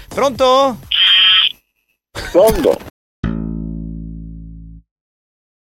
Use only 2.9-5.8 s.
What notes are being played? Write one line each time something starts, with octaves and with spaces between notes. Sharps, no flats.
A1 A2